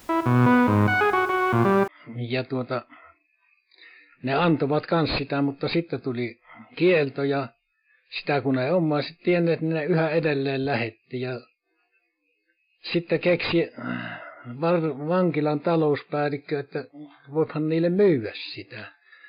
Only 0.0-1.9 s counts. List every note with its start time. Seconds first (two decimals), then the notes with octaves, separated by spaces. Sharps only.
0.09 E4
0.26 B2
0.46 B3
0.67 G#2
0.88 F#5
1.01 G#4
1.13 F#4
1.29 F#4
1.52 A#2
1.65 G3